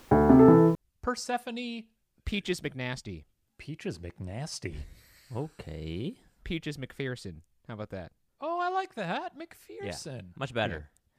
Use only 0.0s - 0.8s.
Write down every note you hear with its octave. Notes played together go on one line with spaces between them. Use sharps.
D2
C3
A4
E3